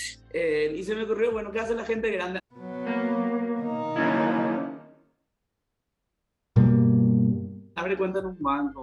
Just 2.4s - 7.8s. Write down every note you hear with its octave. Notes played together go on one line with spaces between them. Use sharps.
F#3 B3
A#3
D#3 D#4
A#3 C#4 E4
G2 B2 G3 A#3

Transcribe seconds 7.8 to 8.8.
Abre cuenta en un banco.